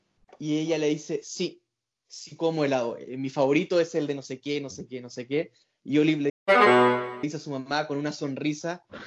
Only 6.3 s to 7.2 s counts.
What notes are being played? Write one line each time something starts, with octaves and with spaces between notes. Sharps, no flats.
G3
B3
G#3
B2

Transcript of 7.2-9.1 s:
dice a su mamá con una sonrisa,